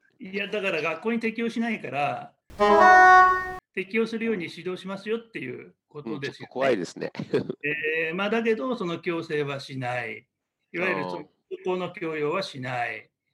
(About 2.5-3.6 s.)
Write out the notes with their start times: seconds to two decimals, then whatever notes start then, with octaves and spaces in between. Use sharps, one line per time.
2.60 G#3
2.70 E4
2.79 F#4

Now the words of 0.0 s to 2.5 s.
いや、だから学校に適用しないから、